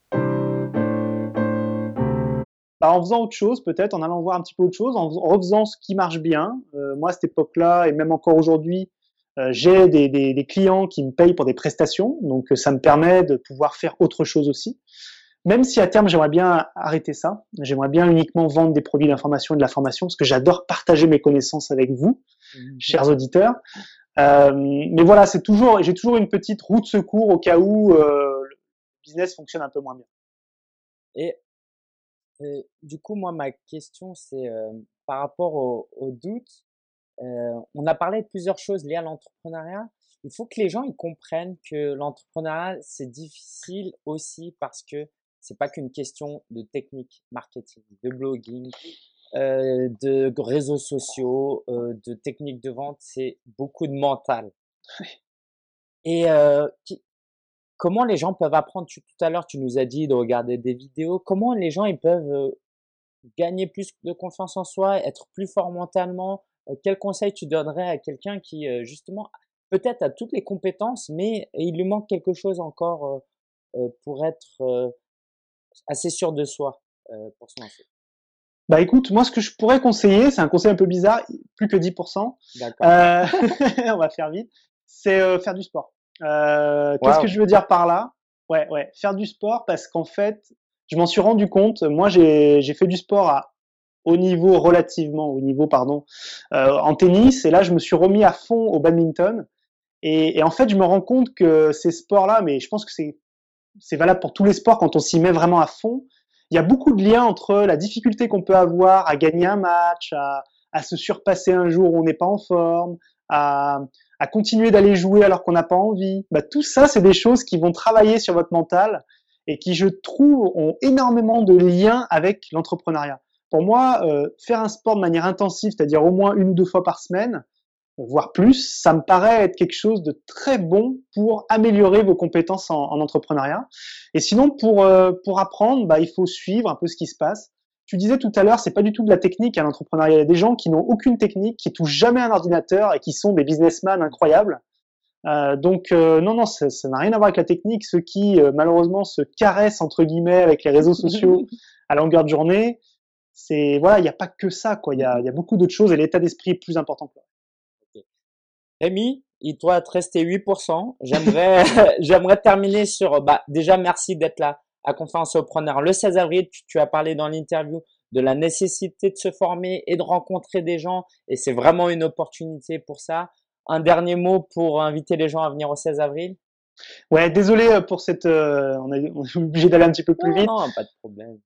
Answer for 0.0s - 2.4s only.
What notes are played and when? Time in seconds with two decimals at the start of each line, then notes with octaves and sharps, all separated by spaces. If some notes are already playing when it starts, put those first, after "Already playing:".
0.12 C3 E3 G3 D4 C5
0.74 A2 A3 D4 C5
1.34 A2 A3 D4 C5
1.96 D2 C3 A3 C4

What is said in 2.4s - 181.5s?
bah, en faisant autre chose, peut-être, en allant voir un petit peu autre chose, en, refaisant ce qui marche bien. Euh, moi, à cette époque-là, et même encore aujourd'hui, euh, j'ai des, des, des, clients qui me payent pour des prestations, donc euh, ça me permet de pouvoir faire autre chose aussi. Même si à terme, j'aimerais bien arrêter ça, j'aimerais bien uniquement vendre des produits d'information et de la formation, parce que j'adore partager mes connaissances avec vous, mmh. chers auditeurs. Euh, mais voilà, c'est toujours, j'ai toujours une petite roue de secours au cas où le business fonctionne un peu moins bien. Et du coup, moi, ma question, c'est par rapport au, au doute. on a parlé de plusieurs choses liées à l'entrepreneuriat. Il faut que les gens ils comprennent que l'entrepreneuriat c'est difficile aussi parce que c'est pas qu'une question de technique marketing, de blogging, euh, de réseaux sociaux, euh, de techniques de vente, c'est beaucoup de mental. Et euh, comment les gens peuvent apprendre? Tout à l'heure, tu nous as dit de regarder des vidéos. Comment les gens ils peuvent euh, gagner plus de confiance en soi, être plus fort mentalement? Euh, Quel conseil tu donnerais à quelqu'un qui euh, justement peut-être a toutes les compétences, mais il lui manque quelque chose encore pour être assez sûr de soi pour se lancer? Bah écoute, moi ce que je pourrais conseiller, c'est un conseil un peu bizarre, plus que 10%. D'accord. on va faire vite. C'est faire du sport. Euh, Qu'est-ce que je veux dire par là? Ouais, ouais, faire du sport parce qu'en fait, je m'en suis rendu compte. Moi, j'ai fait du sport à haut niveau, relativement haut niveau, pardon, euh, en tennis. Et là, je me suis remis à fond au badminton. Et, et en fait, je me rends compte que ces sports-là, mais je pense que c'est c'est valable pour tous les sports quand on s'y met vraiment à fond. Il y a beaucoup de liens entre la difficulté qu'on peut avoir à gagner un match, à, à se surpasser un jour où on n'est pas en forme, à, à continuer d'aller jouer alors qu'on n'a pas envie. Bah, tout ça, c'est des choses qui vont travailler sur votre mental et qui, je trouve, ont énormément de liens avec l'entrepreneuriat. Pour moi, euh, faire un sport de manière intensive, c'est-à-dire au moins une ou deux fois par semaine, voire plus, ça me paraît être quelque chose de très bon pour améliorer vos compétences en, en entrepreneuriat. Et sinon, pour, euh, pour apprendre, bah, il faut suivre un peu ce qui se passe. Tu disais tout à l'heure, c'est pas du tout de la technique à l'entrepreneuriat. Il y a des gens qui n'ont aucune technique, qui touchent jamais un ordinateur et qui sont des businessmen incroyables. Euh, donc euh, non, non, ça n'a rien à voir avec la technique. Ceux qui euh, malheureusement se caressent entre guillemets avec les réseaux sociaux à longueur de journée, c'est voilà, il n'y a pas que ça, quoi. Il y a, y a, beaucoup d'autres choses et l'état d'esprit est plus important que ça. Okay. Rémi, il doit te rester 8%. J'aimerais, j'aimerais terminer sur, bah, déjà merci d'être là à Conférence Preneur le 16 avril. Tu, as parlé dans l'interview de la nécessité de se former et de rencontrer des gens et c'est vraiment une opportunité pour ça. Un dernier mot pour inviter les gens à venir au 16 avril Ouais, désolé euh, pour cette. Euh, on, est, obligé d'aller un petit peu plus vite. Non, pas de problème.